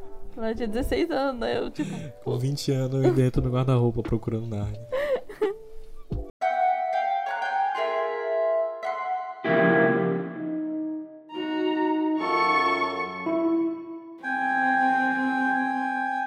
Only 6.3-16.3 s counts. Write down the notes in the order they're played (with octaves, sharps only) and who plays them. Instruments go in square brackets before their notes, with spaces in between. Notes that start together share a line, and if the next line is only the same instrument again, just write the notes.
[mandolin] E5 F#5 G5
F5 G5
C#5 A#5 F#6
G5 G#5
F4 G#4 A#4 E5
E5 F#5 C6
[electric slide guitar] C#3 F3 A#3 E4 G4
[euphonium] D#4
[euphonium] D#4 [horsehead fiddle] F#4 A#5
[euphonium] F#2 [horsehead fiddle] F4 A4 [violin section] C#6
[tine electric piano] E4
[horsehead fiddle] C4 [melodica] G5 G#5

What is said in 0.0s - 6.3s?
Ela tinha 16 anos, né? Eu, tipo, com 20 anos e dentro do guarda-roupa procurando Narnia.